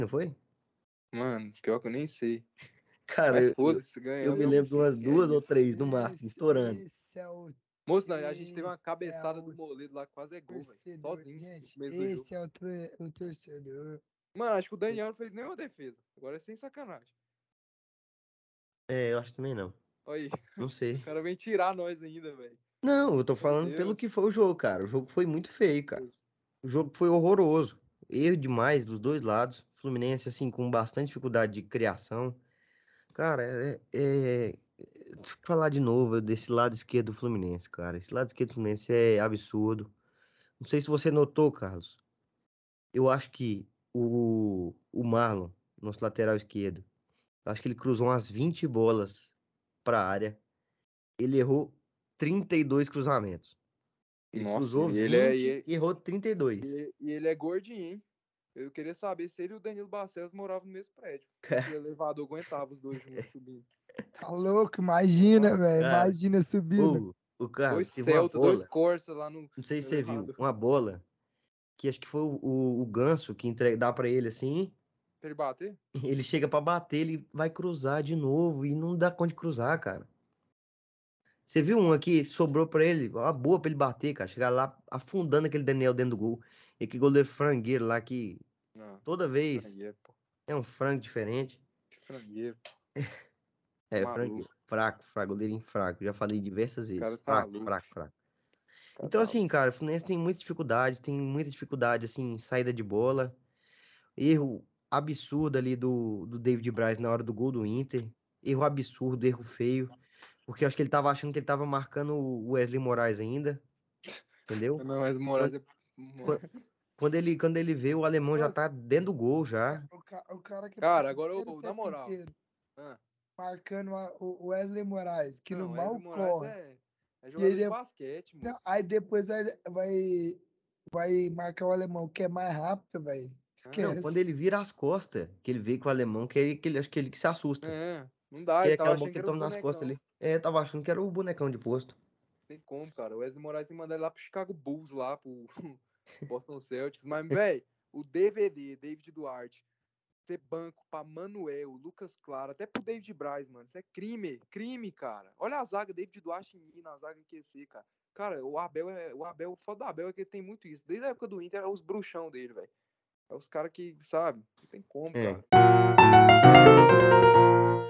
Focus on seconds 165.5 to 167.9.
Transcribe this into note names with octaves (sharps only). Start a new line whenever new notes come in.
A#2 F#3 F#5
A2 F#3 A5
F#5
F5
C3 D#3 F#3 F#5
F5
A4
A#4
A#2 F#3 C5
C5
A#4
A#4
A#2 F3 A#4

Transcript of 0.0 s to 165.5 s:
não foi? Mano, pior que eu nem sei. Cara, Mas eu, ganhamos. eu me lembro de umas duas ou três no máximo, estourando. Esse é o Moço, não, a gente teve uma Esse cabeçada é do o Moledo lá, quase é gol, velho. Sozinho. Gente, do esse é o, tor- o torcedor. Mano, acho que o Daniel não fez nenhuma defesa. Agora é sem sacanagem. É, eu acho também não. Olha aí, Não sei. o cara vem tirar nós ainda, velho. Não, eu tô falando pelo que foi o jogo, cara. O jogo foi muito feio, cara. O jogo foi horroroso. Erro demais dos dois lados. Fluminense, assim, com bastante dificuldade de criação. Cara, é, é- é- Falar de novo desse lado esquerdo do Fluminense, cara. Esse lado esquerdo do Fluminense é absurdo. Não sei se você notou, Carlos. Eu acho que o, o Marlon, nosso lateral esquerdo, acho que ele cruzou umas 20 bolas pra área. Ele errou 32 cruzamentos. Ele Nossa, cruzou e 20 ele é- e- e errou 32. E, e ele é gordinho, hein? Eu queria saber se ele e o Danilo Barcelos moravam no mesmo prédio. O elevador aguentava os dois juntos subindo. Tá louco? Imagina, velho. Imagina subindo. O, o cara dois Celta, bola, dois Corsa lá no. não sei se você viu, uma bola que acho que foi o, o, o Ganso que entrega, dá pra ele assim, Pra ele bater? ele chega pra bater, ele vai cruzar de novo e não dá conta de cruzar, cara. Você viu um aqui, sobrou pra ele, uma boa pra ele bater, cara, chegar lá afundando aquele Daniel dentro do gol. E aquele goleiro frangueiro lá que Não. toda vez Frangueiro, pô. é um frango diferente. Frangueiro. É, Maluco. frango fraco, fraco, goleirinho fraco. Já falei diversas vezes. tá fraco, louco. fraco, fraco. Então, Casal. assim, cara, o Fluminense tem muita dificuldade, tem muita dificuldade, assim, em saída de bola. Erro absurdo ali do, do David Braz na hora do gol do Inter. Erro absurdo, erro feio. Porque eu acho que ele tava achando que ele tava marcando o Wesley Moraes ainda. Entendeu? Não, mas Moraes é. Quando ele, quando ele vê, o alemão já Nossa. tá dentro do gol já. O, ca- o cara que Cara, passa o agora, na moral. inteiro Ah, Marcando a- o Wesley Moraes, que não, no mal Wesley Moraes corre. É, é jogador ele de é- basquete, moço. aí depois vai, vai, vai marcar o alemão, que é mais rápido, velho. Esquece. Não, quando ele vira as costas, que ele vê com o alemão, que ele, que ele acho que ele que se assusta. É, não dá, é ele tava aquela achando boca que que era toma o nas costas bonecão. ali. É, tava achando que era o bonecão de posto. Tem como, cara. O Wesley Moraes tem que mandar ele lá pro Chicago Bulls, lá pro Boston Celtics. Mas, velho, o DVD, David Duarte, ser banco pra Manuel, Lucas Claro, até pro David Braz, mano. Isso é crime, crime, cara. Olha a zaga, David Duarte em mim, na zaga QC, cara. Cara, o Abel é. O Abel, o foda do Abel é que ele tem muito isso. Desde a época do Inter, é os bruxão dele, velho. É os caras que, sabe? Não tem como, É. cara.